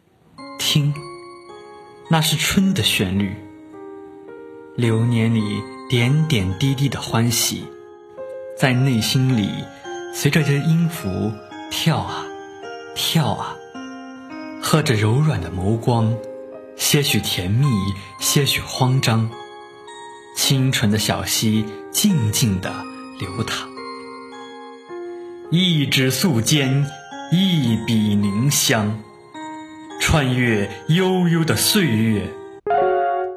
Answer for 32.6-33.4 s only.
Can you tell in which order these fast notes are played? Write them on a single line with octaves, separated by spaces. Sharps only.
G#4 F5 F#5 C#5 F#4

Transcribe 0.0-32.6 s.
听，那是春的旋律。流年里点点滴滴的欢喜，在内心里随着这音符跳啊跳啊，和着柔软的眸光，些许甜蜜，些许慌张。清纯的小溪静静地流淌，一指素笺，一笔凝香，穿越悠悠的岁月，